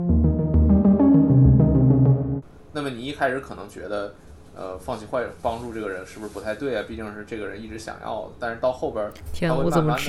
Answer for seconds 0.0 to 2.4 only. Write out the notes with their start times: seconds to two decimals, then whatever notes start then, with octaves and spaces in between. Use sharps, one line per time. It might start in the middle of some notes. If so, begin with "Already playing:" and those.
Already playing: F3
0.09 D#2
0.24 D#3
0.39 D#3
0.54 D#2
0.69 G3
0.85 G3
0.99 C#4
1.14 D#3
1.30 C3
1.45 C#2
1.60 D#3
1.75 C3
1.90 C#3
2.06 C#3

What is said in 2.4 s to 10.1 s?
那么你一开始可能觉得。呃，放弃坏帮助这个人是不是不太对啊？毕竟是这个人一直想要，但是到后边儿，天，啊我怎么